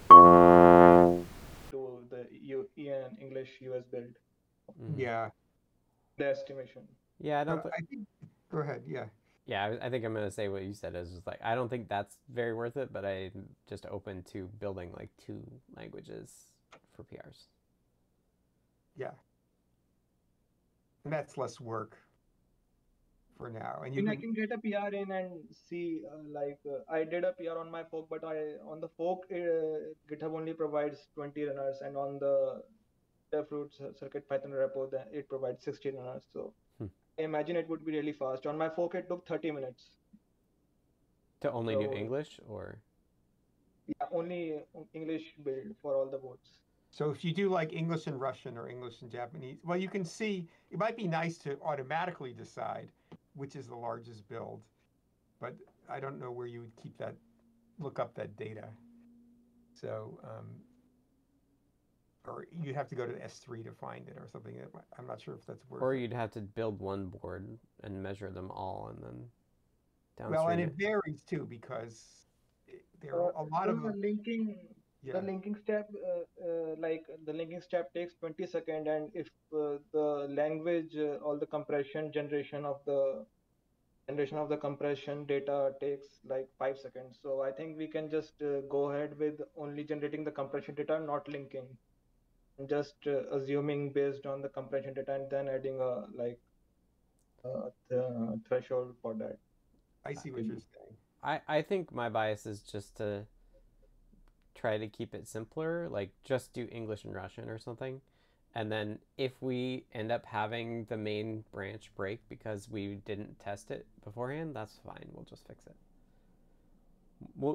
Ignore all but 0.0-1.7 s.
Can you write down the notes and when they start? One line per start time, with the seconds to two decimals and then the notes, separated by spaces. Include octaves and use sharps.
0.11 F2 C#6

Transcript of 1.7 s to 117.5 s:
to the U- English US build, hmm Yeah. the estimation. Yeah, I don't. Th- I think go ahead. Yeah. Yeah, I, I think I'm gonna say what you said is like I don't think that's very worth it, but I'm just open to building like two languages for PRs. Yeah. And that's less work for now. And I you mean, I can, can get a PR in and see, uh, like, uh, I did a PR on my fork, but I on the fork, uh, GitHub only provides 20 runners, and on the Adafruit Circuit Python repo, then it provides 60 runners. So. I imagine it would be really fast. On my fork, it took 30 minutes. To only do English or Yeah, only English build for all the boards. So if you do like English and Russian or English and Japanese, well, you can see it might be nice to automatically decide which is the largest build, but I don't know where you would keep that, look up that data. So, um, or you'd have to go to S3 to find it or something. I'm not sure if that's worth Or you'd have to build one board and measure them all and then downstream Well, and it. it varies too because it- there are a lot of the linking yeah. the linking step uh, uh, like the linking step takes 20 second and if uh, the language uh, all the compression generation of the generation of the compression data takes like 5 seconds so i think we can just uh, go ahead with only generating the compression data not linking and just uh, assuming based on the compression data and then adding a like uh, the threshold for that I see what you're saying. I, I think my bias is just to try to keep it simpler, like just do English and Russian or something. And then if we end up having the main branch break because we didn't test it beforehand, that's fine. We'll just fix it. We'll,